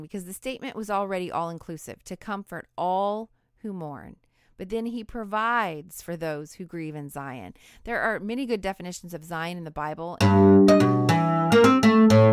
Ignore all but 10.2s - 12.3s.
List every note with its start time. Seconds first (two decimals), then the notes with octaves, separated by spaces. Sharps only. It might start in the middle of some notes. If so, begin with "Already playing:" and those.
10.21 G2
10.68 D#5
10.80 B2
11.09 E3
11.52 A#3
11.64 C4
11.83 A3
12.10 A2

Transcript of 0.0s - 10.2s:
Because the statement was already all inclusive to comfort all who mourn. But then he provides for those who grieve in Zion. There are many good definitions of Zion in the Bible.